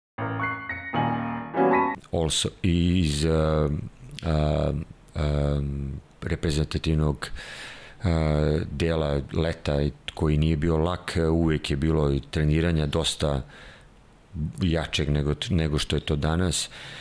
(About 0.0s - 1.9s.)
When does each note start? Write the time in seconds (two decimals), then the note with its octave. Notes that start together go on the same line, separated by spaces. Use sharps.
0.18 A1 A#4
0.39 C#6 F#6 C7
0.69 A#6 C#7
0.93 D#1 A#2 D#3 G#5 F#7
1.54 E3 G3 A#3 B3 C#4 F#4
1.71 A5 B5 C#6 A#6 B6 D#7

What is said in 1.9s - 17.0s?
also, iz um, um, reprezentativnog a, dela leta koji nije bio lak, uvek je bilo treniranja dosta jačeg nego, nego što je to danas